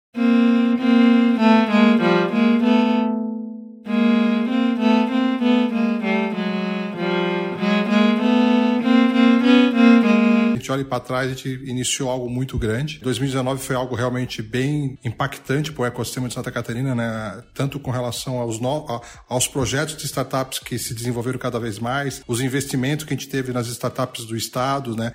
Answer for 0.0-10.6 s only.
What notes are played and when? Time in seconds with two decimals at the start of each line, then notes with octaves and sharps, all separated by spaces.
0.16 A#3 C4
0.79 A#3 C4
1.41 A3 B3
1.71 G#3 A#3
2.02 F3 G3
2.33 G#3 A#3
2.64 A3 B3
3.87 G#3 A#3
4.50 A#3 C4
4.80 A3 B3
5.11 A#3 C4
5.42 A3 B3
5.73 G#3 A#3
6.04 G3 A3
6.35 F#3 G#3
6.97 F3 G3
7.58 F#3 G#3
7.90 G#3 A#3
8.21 A3 B3
8.83 A#3 C4
9.14 A#3 C4
9.44 B3 C#4
9.75 A#3 C4
10.06 G#3 A#3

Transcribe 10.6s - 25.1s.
gente olhe para trás, a gente iniciou algo muito grande. 2019 foi algo realmente bem impactante para o ecossistema de Santa Catarina, né? Tanto com relação aos, no... aos projetos de startups que se desenvolveram cada vez mais, os investimentos que a gente teve teve nas startups do estado, né?